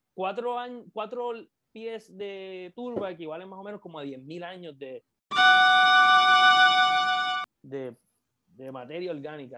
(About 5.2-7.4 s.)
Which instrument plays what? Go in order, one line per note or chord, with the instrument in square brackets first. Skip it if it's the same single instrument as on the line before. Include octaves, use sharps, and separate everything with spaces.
[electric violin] F#5 D6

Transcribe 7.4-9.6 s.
de, de materia orgánica.